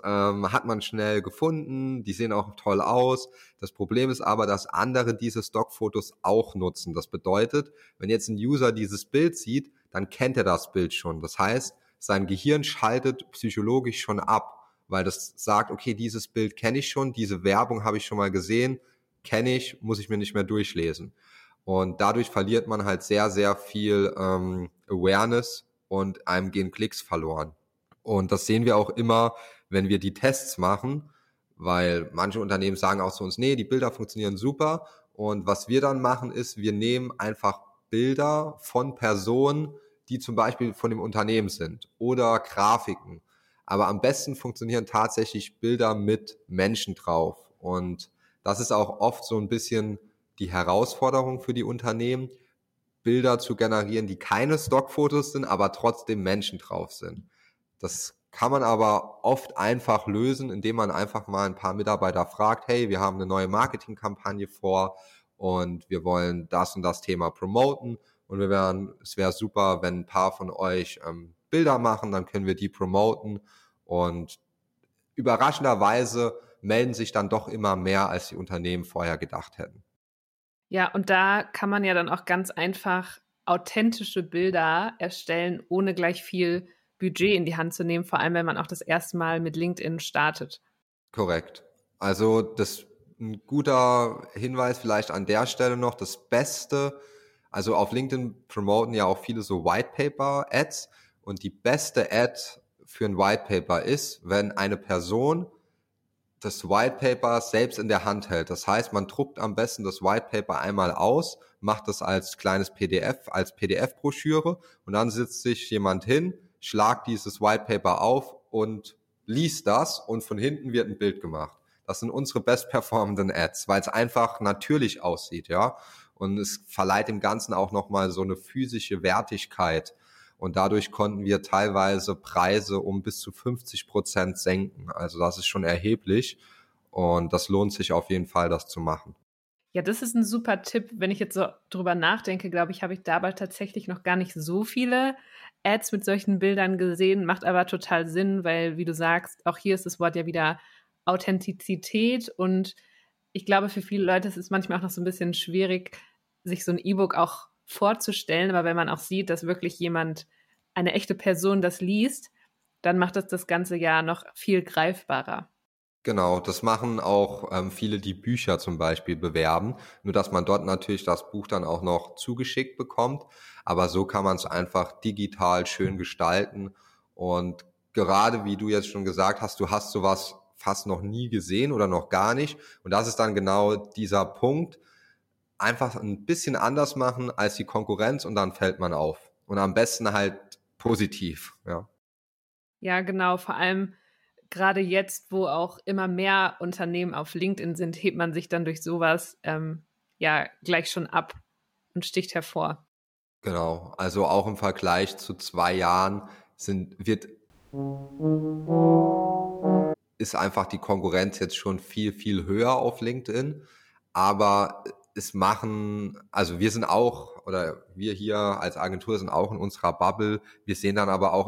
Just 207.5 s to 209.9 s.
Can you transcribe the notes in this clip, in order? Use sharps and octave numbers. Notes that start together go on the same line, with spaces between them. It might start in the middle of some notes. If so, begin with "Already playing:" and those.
C#3
D#3
E3 F#3
D#3 F#3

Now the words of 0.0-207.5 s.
ähm, hat man schnell gefunden, die sehen auch toll aus. Das Problem ist aber, dass andere diese Stockfotos auch nutzen. Das bedeutet, wenn jetzt ein User dieses Bild sieht, dann kennt er das Bild schon. Das heißt, sein Gehirn schaltet psychologisch schon ab weil das sagt, okay, dieses Bild kenne ich schon, diese Werbung habe ich schon mal gesehen, kenne ich, muss ich mir nicht mehr durchlesen. Und dadurch verliert man halt sehr, sehr viel ähm, Awareness und einem gehen Klicks verloren. Und das sehen wir auch immer, wenn wir die Tests machen, weil manche Unternehmen sagen auch zu uns, nee, die Bilder funktionieren super. Und was wir dann machen, ist, wir nehmen einfach Bilder von Personen, die zum Beispiel von dem Unternehmen sind oder Grafiken. Aber am besten funktionieren tatsächlich Bilder mit Menschen drauf. Und das ist auch oft so ein bisschen die Herausforderung für die Unternehmen, Bilder zu generieren, die keine Stockfotos sind, aber trotzdem Menschen drauf sind. Das kann man aber oft einfach lösen, indem man einfach mal ein paar Mitarbeiter fragt, hey, wir haben eine neue Marketingkampagne vor und wir wollen das und das Thema promoten und wir wären, es wäre super, wenn ein paar von euch ähm, Bilder machen, dann können wir die promoten und überraschenderweise melden sich dann doch immer mehr, als die Unternehmen vorher gedacht hätten. Ja, und da kann man ja dann auch ganz einfach authentische Bilder erstellen, ohne gleich viel Budget in die Hand zu nehmen, vor allem wenn man auch das erste Mal mit LinkedIn startet. Korrekt. Also das ein guter Hinweis vielleicht an der Stelle noch, das Beste, also auf LinkedIn promoten ja auch viele so White Paper Ads und die beste Ad für ein White Paper ist, wenn eine Person das White Paper selbst in der Hand hält. Das heißt, man druckt am besten das White Paper einmal aus, macht das als kleines PDF, als PDF-Broschüre und dann sitzt sich jemand hin, schlagt dieses White Paper auf und liest das und von hinten wird ein Bild gemacht. Das sind unsere best performenden Ads, weil es einfach natürlich aussieht, ja. Und es verleiht dem Ganzen auch nochmal so eine physische Wertigkeit. Und dadurch konnten wir teilweise Preise um bis zu 50 Prozent senken. Also das ist schon erheblich. Und das lohnt sich auf jeden Fall, das zu machen. Ja, das ist ein super Tipp. Wenn ich jetzt so drüber nachdenke, glaube ich, habe ich dabei tatsächlich noch gar nicht so viele Ads mit solchen Bildern gesehen. Macht aber total Sinn, weil, wie du sagst, auch hier ist das Wort ja wieder Authentizität. Und ich glaube, für viele Leute ist es manchmal auch noch so ein bisschen schwierig, sich so ein E-Book auch vorzustellen, aber wenn man auch sieht, dass wirklich jemand, eine echte Person das liest, dann macht das das ganze ja noch viel greifbarer. Genau, das machen auch ähm, viele, die Bücher zum Beispiel bewerben, nur dass man dort natürlich das Buch dann auch noch zugeschickt bekommt, aber so kann man es einfach digital schön gestalten. Und gerade wie du jetzt schon gesagt hast, du hast sowas fast noch nie gesehen oder noch gar nicht. Und das ist dann genau dieser Punkt, einfach ein bisschen anders machen als die Konkurrenz und dann fällt man auf. Und am besten halt positiv, ja. Ja, genau. Vor allem gerade jetzt, wo auch immer mehr Unternehmen auf LinkedIn sind, hebt man sich dann durch sowas ähm, ja gleich schon ab und sticht hervor. Genau. Also auch im Vergleich zu zwei Jahren sind, wird,